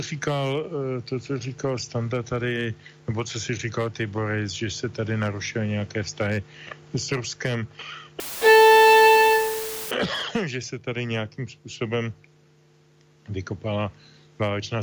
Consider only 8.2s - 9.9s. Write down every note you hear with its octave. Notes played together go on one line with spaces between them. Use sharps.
A4 A5